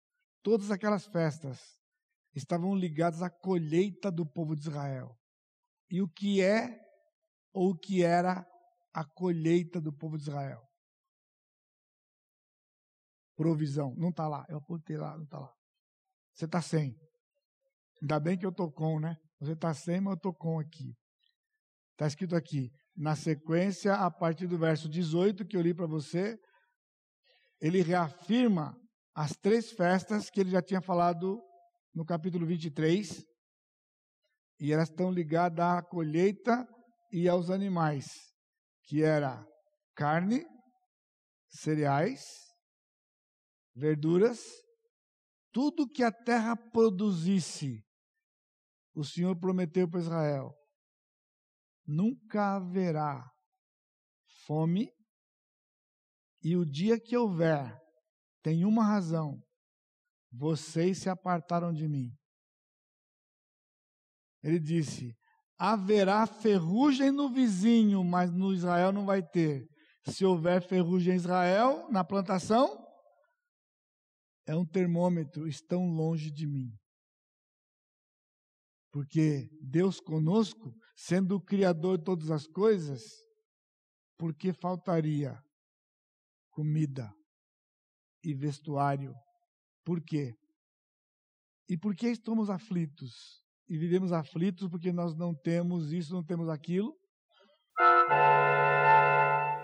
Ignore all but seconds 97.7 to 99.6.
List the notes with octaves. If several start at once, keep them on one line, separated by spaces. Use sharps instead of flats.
F4 B4 F5 F#5 A5 E6
C#2 D3 B4 E5 F5 A5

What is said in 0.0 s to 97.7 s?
Todas aquelas festas estavam ligadas à colheita do povo de Israel. E o que é ou o que era a colheita do povo de Israel? Provisão. Não está lá. Eu apontei lá, não está lá. Você está sem. Ainda bem que eu estou com, né? Você está sem, mas eu estou com aqui. Está escrito aqui, na sequência, a partir do verso 18 que eu li para você, ele reafirma as três festas que ele já tinha falado no capítulo 23. e elas estão ligadas à colheita e aos animais, que era carne, cereais, verduras, tudo que a terra produzisse. O Senhor prometeu para Israel: nunca haverá fome, e o dia que houver, tem uma razão: vocês se apartaram de mim. Ele disse: haverá ferrugem no vizinho, mas no Israel não vai ter. Se houver ferrugem em Israel, na plantação, é um termômetro, estão longe de mim. Porque Deus conosco, sendo o Criador de todas as coisas, por que faltaria comida e vestuário? Por quê? E por que estamos aflitos? E vivemos aflitos porque nós não temos isso, não temos aquilo?